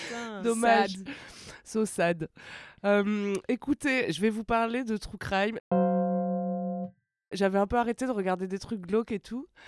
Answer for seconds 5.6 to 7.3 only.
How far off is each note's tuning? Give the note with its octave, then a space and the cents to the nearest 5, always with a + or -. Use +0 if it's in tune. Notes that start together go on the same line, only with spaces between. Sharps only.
F#3 +20 C5 +0 F5 +0